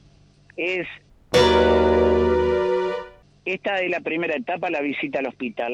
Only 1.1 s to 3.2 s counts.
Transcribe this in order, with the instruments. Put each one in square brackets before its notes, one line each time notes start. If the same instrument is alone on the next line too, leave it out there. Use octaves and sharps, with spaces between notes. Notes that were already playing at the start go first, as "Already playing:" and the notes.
[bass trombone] D#2 [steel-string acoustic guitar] F#3 [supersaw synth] A#4 B4 D5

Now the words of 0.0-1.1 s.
Es